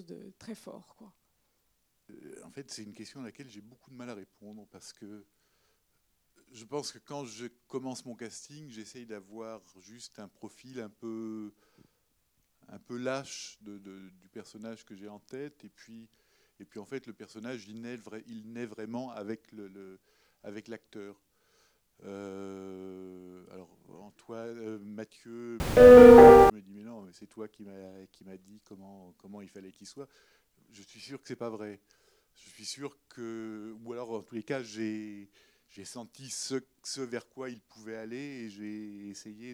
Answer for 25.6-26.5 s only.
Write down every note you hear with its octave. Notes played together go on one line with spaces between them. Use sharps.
B3
A#4
G4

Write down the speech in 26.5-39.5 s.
me dit Mais non, c'est toi qui m'as dit comment, comment il fallait qu'il soit. Je suis sûr que c'est pas vrai. Je suis sûr que. Ou alors, en tous les cas, j'ai j'ai senti ce, ce, vers quoi il pouvait aller et j'ai essayé